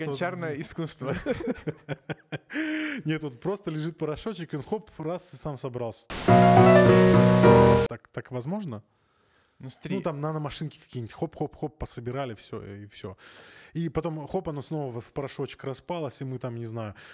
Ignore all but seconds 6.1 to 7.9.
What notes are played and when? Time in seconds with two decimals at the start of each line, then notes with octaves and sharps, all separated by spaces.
6.28 B2 F#3 F5
6.42 F5
6.57 B2 F#3 F#5
6.66 E5
6.75 D5
6.85 B2 F#3 A#4
7.14 B2 F#3
7.43 E2 B2 G3 A#4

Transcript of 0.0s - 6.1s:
Это гончарное искусство. Нет, вот просто лежит порошочек, и он хоп, раз и сам собрался.